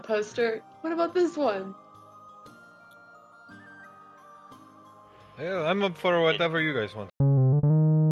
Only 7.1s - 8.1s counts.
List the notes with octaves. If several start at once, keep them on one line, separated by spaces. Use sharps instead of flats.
C#3
C3
D3
D3
D#3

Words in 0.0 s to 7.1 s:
poster. What about this one? Yeah, I'm up for whatever you guys want